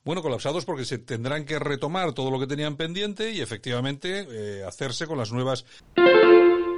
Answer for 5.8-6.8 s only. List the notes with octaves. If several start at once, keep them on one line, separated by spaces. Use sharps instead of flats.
F4
C5
A4
F4